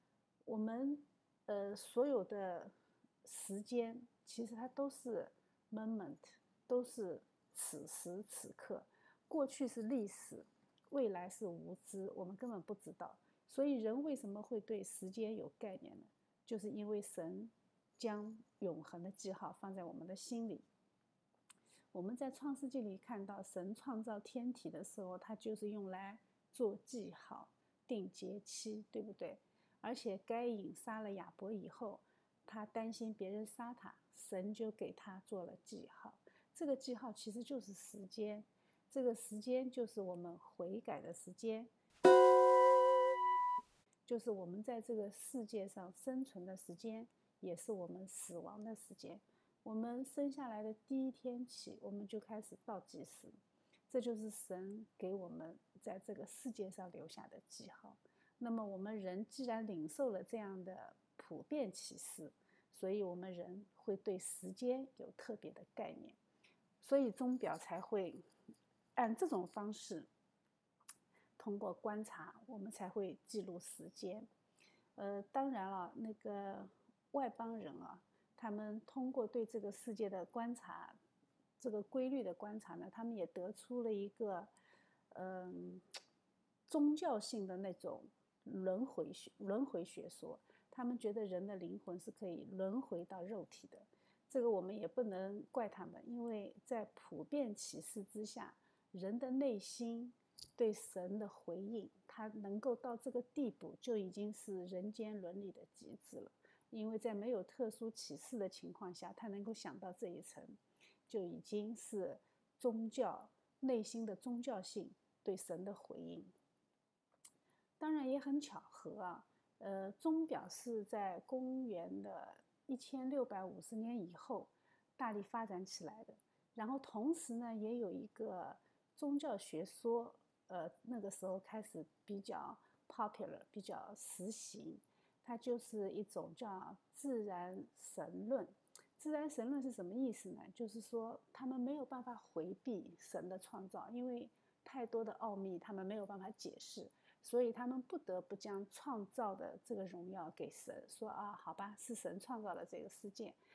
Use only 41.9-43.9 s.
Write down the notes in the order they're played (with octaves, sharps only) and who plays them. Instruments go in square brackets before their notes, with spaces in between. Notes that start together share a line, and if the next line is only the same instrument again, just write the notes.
[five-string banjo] F#4 [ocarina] C5 [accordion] B5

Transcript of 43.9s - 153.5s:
就是我们在这个世界上生存的时间，也是我们死亡的时间。我们生下来的第一天起，我们就开始倒计时，这就是神给我们在这个世界上留下的记号。那么我们人既然领受了这样的普遍启示，所以我们人会对时间有特别的概念，所以钟表才会。按这种方式，通过观察，我们才会记录时间。呃，当然了，那个外邦人啊，他们通过对这个世界的观察，这个规律的观察呢，他们也得出了一个，嗯，宗教性的那种轮回学、轮回学说。他们觉得人的灵魂是可以轮回到肉体的。这个我们也不能怪他们，因为在普遍启示之下。人的内心对神的回应，他能够到这个地步，就已经是人间伦理的极致了。因为在没有特殊启示的情况下，他能够想到这一层，就已经是宗教内心的宗教性对神的回应。当然也很巧合啊，呃，钟表是在公元的一千六百五十年以后大力发展起来的，然后同时呢，也有一个。宗教学说，呃，那个时候开始比较 popular，比较实行。它就是一种叫自然神论。自然神论是什么意思呢？就是说他们没有办法回避神的创造，因为太多的奥秘他们没有办法解释，所以他们不得不将创造的这个荣耀给神，说啊，好吧，是神创造了这个世界。